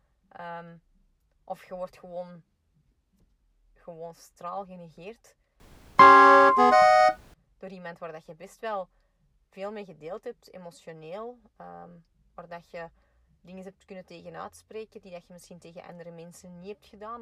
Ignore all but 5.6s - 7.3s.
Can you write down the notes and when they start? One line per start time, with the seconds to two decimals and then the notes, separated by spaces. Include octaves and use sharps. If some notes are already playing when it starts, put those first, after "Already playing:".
5.99 C#4 G4 C#5 C6
6.58 B3 G#4
6.72 D#5 F#5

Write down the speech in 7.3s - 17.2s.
door iemand waar dat je best wel veel mee gedeeld hebt, emotioneel. Um, waar dat je dingen hebt kunnen tegen uitspreken die dat je misschien tegen andere mensen niet hebt gedaan